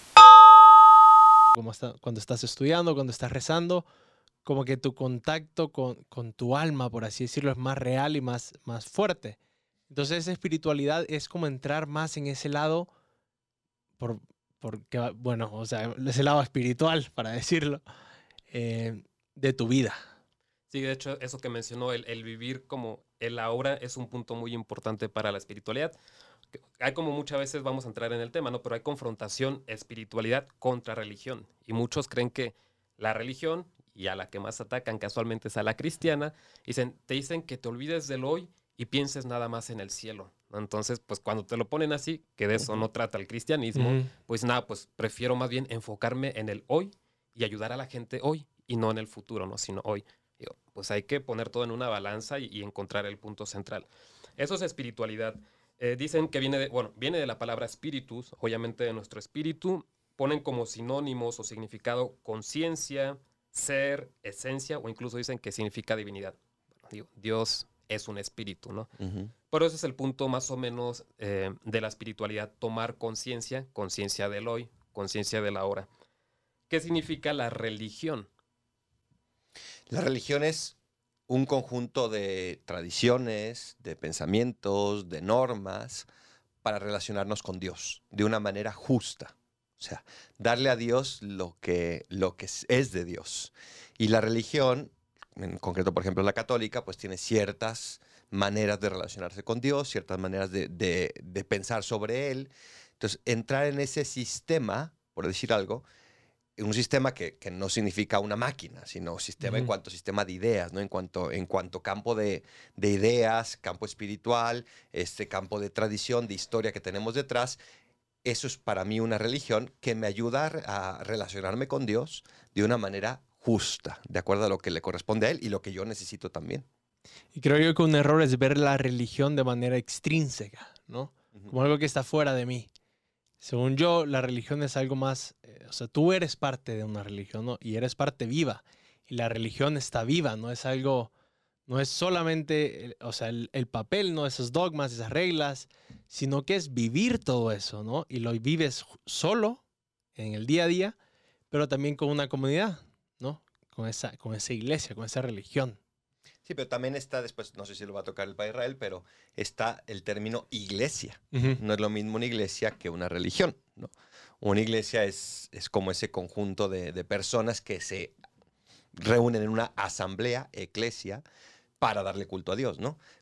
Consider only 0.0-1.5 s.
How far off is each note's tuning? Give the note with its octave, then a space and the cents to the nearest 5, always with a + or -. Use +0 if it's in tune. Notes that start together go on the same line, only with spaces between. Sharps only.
A5 +0 D#6 +15